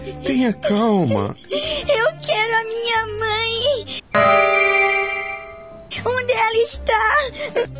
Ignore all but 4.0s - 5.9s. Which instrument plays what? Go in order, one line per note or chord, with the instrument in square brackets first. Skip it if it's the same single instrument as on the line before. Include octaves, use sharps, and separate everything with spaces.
[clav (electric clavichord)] G#3 [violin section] G4 C7 D7 [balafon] D5 [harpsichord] E5